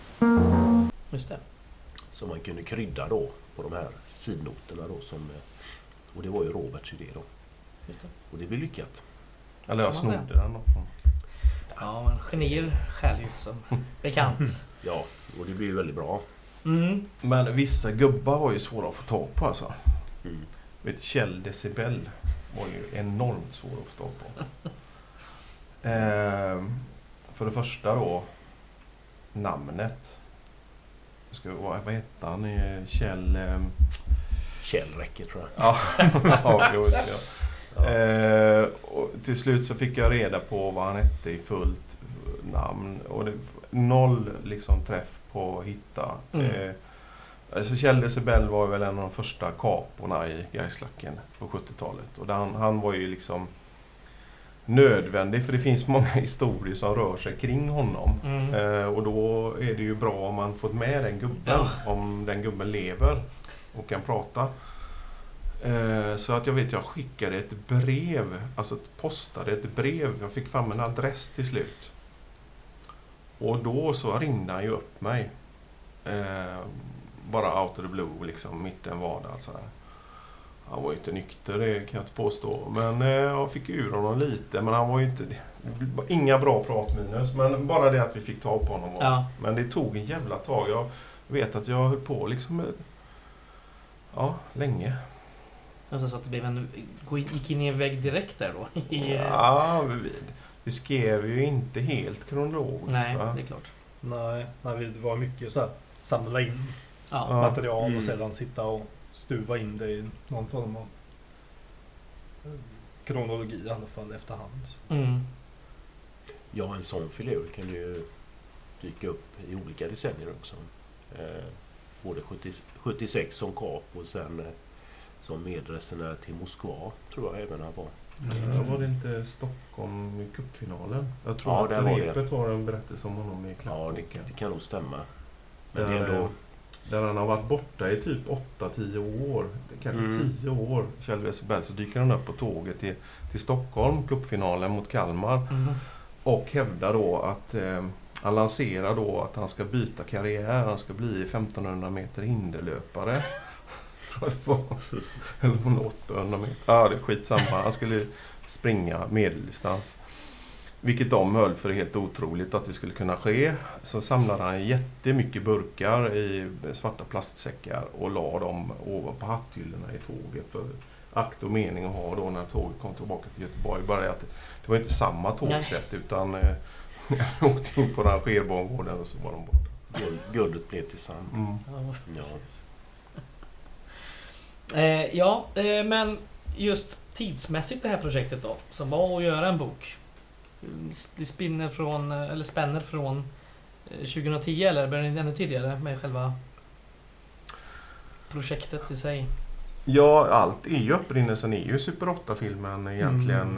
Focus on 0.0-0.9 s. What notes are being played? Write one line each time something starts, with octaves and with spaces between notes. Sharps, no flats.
A#3
F2
A#3